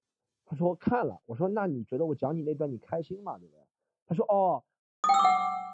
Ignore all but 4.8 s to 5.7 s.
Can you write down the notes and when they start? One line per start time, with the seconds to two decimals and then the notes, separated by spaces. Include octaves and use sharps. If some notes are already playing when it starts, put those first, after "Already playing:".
5.04 D#6
5.09 G5
5.14 E6
5.19 D6
5.24 F#5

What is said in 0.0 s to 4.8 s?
他说看了，我说那你觉得我讲你那段你开心吗？对不对？他说哦，